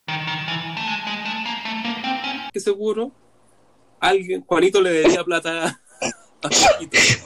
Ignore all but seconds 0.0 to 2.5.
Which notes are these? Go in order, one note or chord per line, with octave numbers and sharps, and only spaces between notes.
D#3
D#3
E3
A3
G#3
G#3
A3
A#3
A3
A#3
C4
C#4